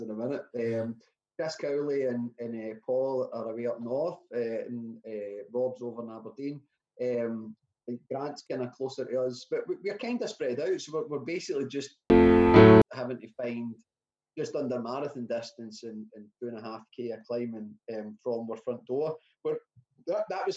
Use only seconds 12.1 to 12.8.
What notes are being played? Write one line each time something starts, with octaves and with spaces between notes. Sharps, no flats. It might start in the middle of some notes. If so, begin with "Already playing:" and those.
Already playing: F2 F3 A3
A2 F#3 A3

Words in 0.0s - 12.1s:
in a minute. Um, Chris Cowley and, and uh, Paul are away up north, uh, and uh, Rob's over in Aberdeen. Um, Grant's kind of closer to us, but we, we're kind of spread out. So we're, we're basically just